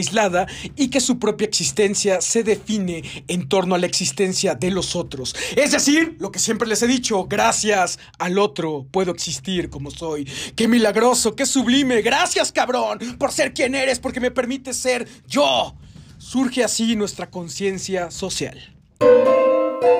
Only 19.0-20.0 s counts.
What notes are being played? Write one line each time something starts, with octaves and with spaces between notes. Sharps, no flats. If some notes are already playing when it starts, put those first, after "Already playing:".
A#3 C4 D4 B4 C5
C4 D#4 C5 E5
B4 F5 G5 A5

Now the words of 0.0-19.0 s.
aislada y que su propia existencia se define en torno a la existencia de los otros. Es decir, lo que siempre les he dicho, gracias al otro puedo existir como soy. Qué milagroso, qué sublime, gracias cabrón por ser quien eres, porque me permite ser yo Surge así nuestra conciencia social.